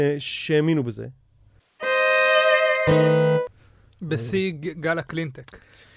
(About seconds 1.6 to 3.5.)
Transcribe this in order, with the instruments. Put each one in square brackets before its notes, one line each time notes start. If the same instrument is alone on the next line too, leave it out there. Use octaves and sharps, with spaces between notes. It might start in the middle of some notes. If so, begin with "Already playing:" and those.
[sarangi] C5 [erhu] D#5
[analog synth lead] C7
[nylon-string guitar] D#3 A3 D#4 [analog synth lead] B4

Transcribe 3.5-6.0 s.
בשיא גל הקלינטק.